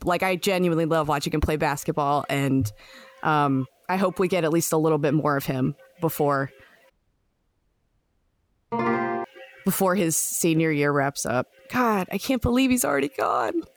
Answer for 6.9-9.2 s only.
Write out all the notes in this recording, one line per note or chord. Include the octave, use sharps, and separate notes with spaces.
A#3
F4
G4
C5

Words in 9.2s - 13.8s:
before his senior year wraps up. God, I can't believe he's already gone.